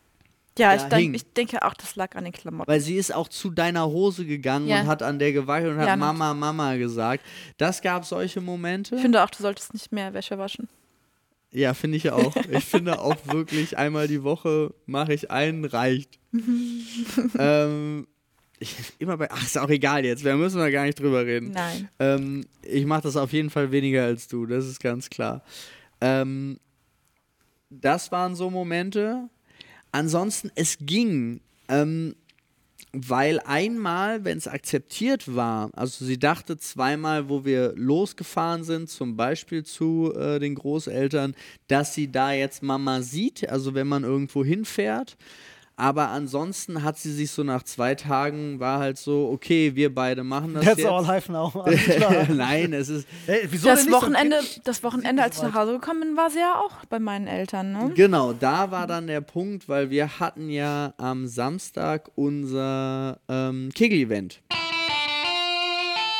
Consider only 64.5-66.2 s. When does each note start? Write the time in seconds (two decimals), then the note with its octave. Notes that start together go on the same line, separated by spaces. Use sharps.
64.51 F4
64.54 E4
64.72 E4
64.89 D4
65.08 D4
65.24 F4
65.96 A4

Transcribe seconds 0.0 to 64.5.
Ja, ich, denk, ich denke auch, das lag an den Klamotten. Weil sie ist auch zu deiner Hose gegangen Ja. und hat an der gewackelt und hat Ja, Mama, Mama gesagt. Das gab solche Momente. Ich finde auch, du solltest nicht mehr Wäsche waschen. Ja, finde ich auch. Ich finde auch wirklich, einmal die Woche mache ich einen, reicht. ähm, ich, immer bei, ach, ist auch egal jetzt, wir müssen da gar nicht drüber reden. Nein. Ähm, ich mache das auf jeden Fall weniger als du, das ist ganz klar. Ähm, das waren so Momente. Ansonsten, es ging. Ähm, weil einmal, wenn es akzeptiert war, also sie dachte zweimal, wo wir losgefahren sind, zum Beispiel zu äh, den Großeltern, dass sie da jetzt Mama sieht, also wenn man irgendwo hinfährt. Aber ansonsten hat sie sich so nach zwei Tagen, war halt so, okay, wir beide machen das That's jetzt. all life now. Alles klar. Nein, es ist, Hey, wieso Das denn nicht so- Wochenende, das Wochenende, als ich nach Hause gekommen bin, war sie ja auch bei meinen Eltern. Ne? Genau, da war dann der Punkt, weil wir hatten ja am Samstag unser ähm, Kegel-Event.